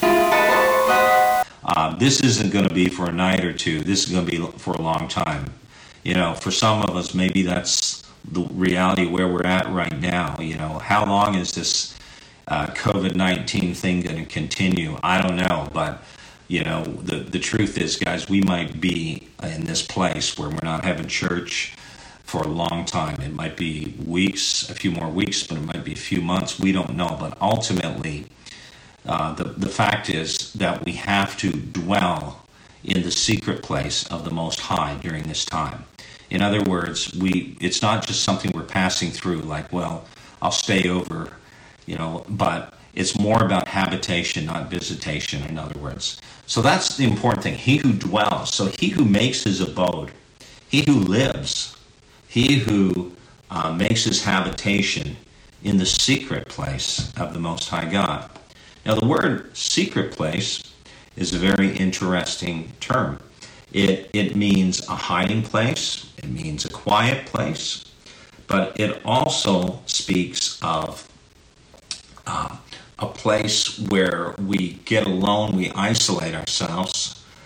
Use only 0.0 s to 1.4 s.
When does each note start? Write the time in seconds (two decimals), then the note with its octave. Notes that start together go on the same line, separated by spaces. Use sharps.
0.02 E4 F4 G#4 A5
0.32 A4 B4 D#5 F#5
0.49 C5 A5 C#6
0.87 C5 D#5 F#5 B5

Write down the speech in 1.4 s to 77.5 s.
Uh, this isn't going to be for a night or two. This is going to be for a long time. You know, for some of us, maybe that's the reality where we're at right now. You know, how long is this uh, COVID 19 thing going to continue? I don't know. But, you know, the, the truth is, guys, we might be in this place where we're not having church for a long time. It might be weeks, a few more weeks, but it might be a few months. We don't know. But ultimately, uh, the, the fact is that we have to dwell in the secret place of the Most High during this time. In other words, we it's not just something we're passing through like, well, I'll stay over, you know, but it's more about habitation, not visitation, in other words. So that's the important thing. He who dwells, so he who makes his abode, he who lives, he who uh, makes his habitation in the secret place of the Most High God. Now, the word secret place is a very interesting term. It, it means a hiding place, it means a quiet place, but it also speaks of uh, a place where we get alone, we isolate ourselves,